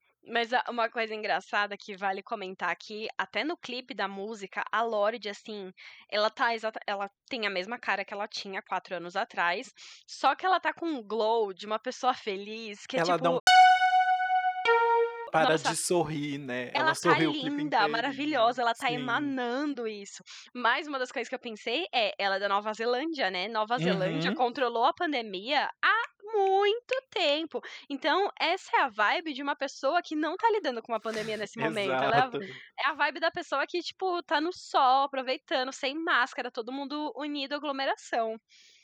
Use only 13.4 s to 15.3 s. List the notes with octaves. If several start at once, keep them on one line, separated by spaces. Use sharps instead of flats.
F#5
A#4